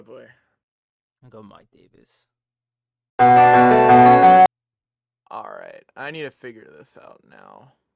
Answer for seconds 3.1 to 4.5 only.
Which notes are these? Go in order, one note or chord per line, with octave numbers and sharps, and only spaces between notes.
B2
D4
B2
A3
B2
C#4
F#3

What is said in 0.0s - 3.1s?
boy. I'll go Mike Davis.